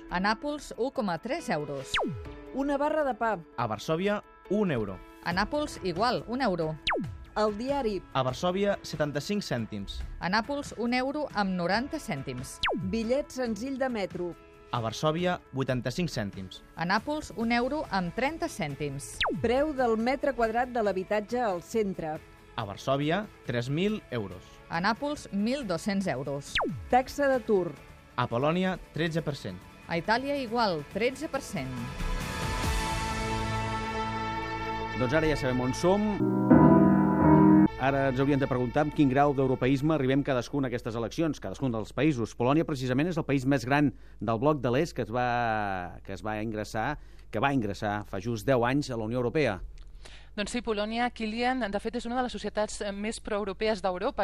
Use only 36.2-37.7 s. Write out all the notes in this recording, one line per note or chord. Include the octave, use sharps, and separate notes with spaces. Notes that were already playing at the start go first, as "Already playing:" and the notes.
Already playing: B2 G3 C4 D#4
D#2 D#3 G3 B3 E4
D#2 D#3 G3 D#4